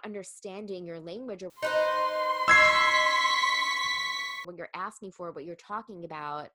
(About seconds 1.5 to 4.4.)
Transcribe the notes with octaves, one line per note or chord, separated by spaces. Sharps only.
D#4 B4 C5 C6
D#4 C#6 E6 G#6 B6 C7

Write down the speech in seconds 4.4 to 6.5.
what you're asking for what you're talking about